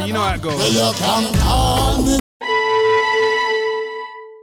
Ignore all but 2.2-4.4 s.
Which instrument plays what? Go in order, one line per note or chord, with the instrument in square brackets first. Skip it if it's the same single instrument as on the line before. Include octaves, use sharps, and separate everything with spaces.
[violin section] A4 B5